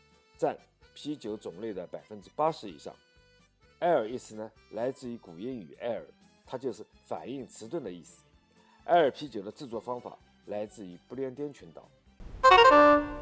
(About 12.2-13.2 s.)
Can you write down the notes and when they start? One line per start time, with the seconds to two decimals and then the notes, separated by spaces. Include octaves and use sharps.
12.44 C5
12.51 F#4
12.57 A#4
12.64 C5
12.71 D4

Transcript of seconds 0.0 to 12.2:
占啤酒种类的百分之八十以上。艾尔意思呢，来自于古英语“艾尔”，它就是反应迟钝的意思。艾尔啤酒的制作方法来自于不列颠群岛，